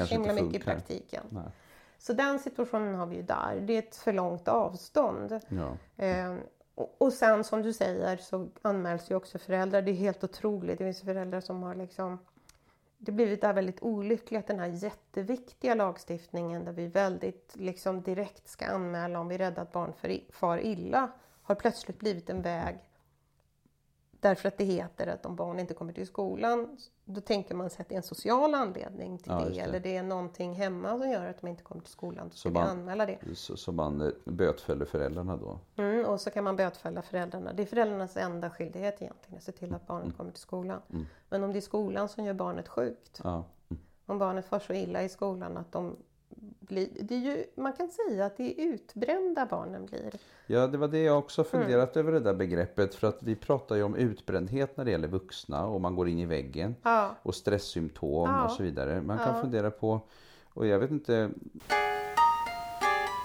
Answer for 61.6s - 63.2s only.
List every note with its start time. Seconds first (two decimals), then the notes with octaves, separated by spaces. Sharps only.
61.70 G#4 D5 F#5
62.17 A#5 D#6
62.46 F5
62.81 G4 G#4 D5
63.07 B5